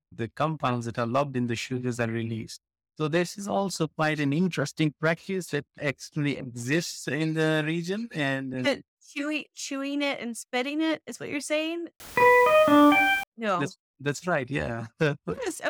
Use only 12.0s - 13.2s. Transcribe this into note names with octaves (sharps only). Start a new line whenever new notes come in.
B4
D#5
D4
G5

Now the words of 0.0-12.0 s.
the compounds that are locked in the sugars are released. So this is also quite an interesting practice that actually exists in the region. And uh, chewing, chewing it and spitting it is what you're saying?